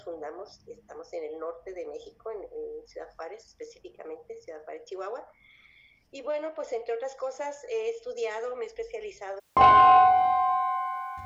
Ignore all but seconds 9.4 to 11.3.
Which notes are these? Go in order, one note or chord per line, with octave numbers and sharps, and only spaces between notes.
F#5 G5 C6